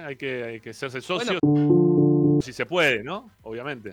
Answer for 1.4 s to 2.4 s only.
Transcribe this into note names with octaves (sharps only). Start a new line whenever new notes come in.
D3
F3
D3
D3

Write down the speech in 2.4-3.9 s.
si se puede, ¿no? Obviamente.